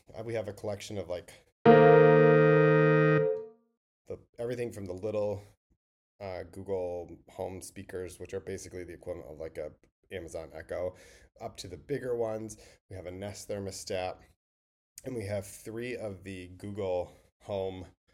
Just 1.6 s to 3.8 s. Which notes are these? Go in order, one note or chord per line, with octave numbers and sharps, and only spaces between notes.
D#3 A#3 A4 C5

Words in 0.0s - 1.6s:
Uh, we have a collection of like